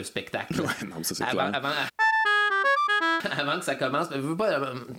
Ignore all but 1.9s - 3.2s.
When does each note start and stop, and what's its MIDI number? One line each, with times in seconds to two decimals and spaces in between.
1.99 2.12 81
2.12 2.21 81
2.25 2.47 68
2.50 2.63 67
2.64 2.75 73
2.76 2.84 86
2.88 2.96 68
3.01 3.17 64